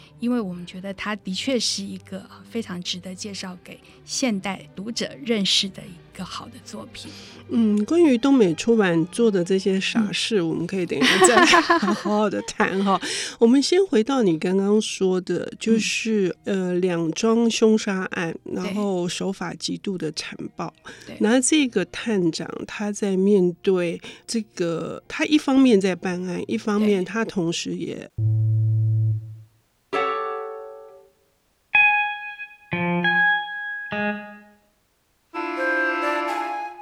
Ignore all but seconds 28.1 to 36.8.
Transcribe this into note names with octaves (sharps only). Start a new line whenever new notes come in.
A2
G4 A4 C#5 F#5
G#5
F3
G#5
G#3
D4 E4 F4
C5
D5
G#5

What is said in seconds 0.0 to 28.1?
因为我们觉得它的确是一个非常值得介绍给现代读者认识的个好的作品。嗯，关于东美出版做的这些傻事，嗯、我们可以等一下再好好好的谈哈。我们先回到你刚刚说的，就是、嗯、呃两桩凶杀案，然后手法极度的残暴。那，这个探长他在面对这个，他一方面在办案，一方面他同时也。